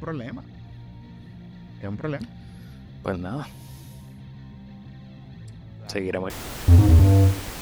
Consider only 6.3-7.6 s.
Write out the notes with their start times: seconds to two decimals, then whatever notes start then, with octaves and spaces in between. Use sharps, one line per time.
6.68 F2
6.78 G#2
6.89 E2
6.99 G2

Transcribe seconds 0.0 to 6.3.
problema. Es un problema. Pues nada. Seguiremos